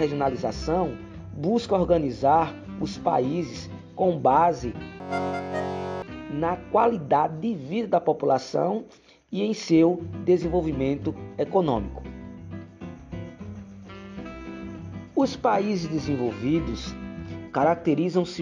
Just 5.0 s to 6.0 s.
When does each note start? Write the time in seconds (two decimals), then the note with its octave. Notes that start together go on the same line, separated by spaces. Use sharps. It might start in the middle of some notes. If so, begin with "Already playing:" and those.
Already playing: F#2 C#3 F#3
5.11 F5
5.32 F5
5.53 D#5